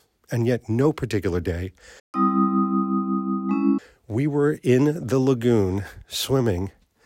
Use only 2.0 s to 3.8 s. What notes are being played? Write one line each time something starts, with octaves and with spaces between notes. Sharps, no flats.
G3 C4 E4 D#6
G#3 C#4 E4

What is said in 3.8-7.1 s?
we were in the lagoon swimming